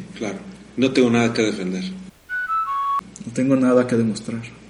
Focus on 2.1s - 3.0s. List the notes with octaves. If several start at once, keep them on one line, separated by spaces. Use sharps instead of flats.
F#6
E6
C#6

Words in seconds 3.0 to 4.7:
No tengo nada que demostrar.